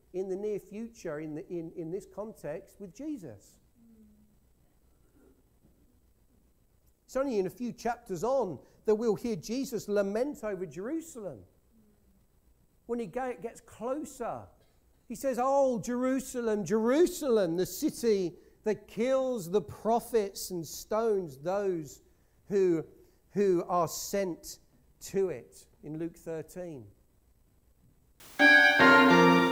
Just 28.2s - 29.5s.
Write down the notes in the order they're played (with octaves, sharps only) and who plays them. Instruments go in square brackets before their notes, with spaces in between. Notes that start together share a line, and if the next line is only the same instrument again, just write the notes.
[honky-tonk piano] D4 [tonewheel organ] F#5 [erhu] G5 [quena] G#6
[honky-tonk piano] F2 A5 A#6 [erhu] F4 [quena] A#4 [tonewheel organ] C#5
[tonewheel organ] F3 D6 [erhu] A#5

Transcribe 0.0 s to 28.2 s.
in the near future, in, the, in, in this context, with Jesus. It's only in a few chapters on that we'll hear Jesus lament over Jerusalem. When he gets closer, he says, Oh, Jerusalem, Jerusalem, the city that kills the prophets and stones those who, who are sent to it, in Luke 13.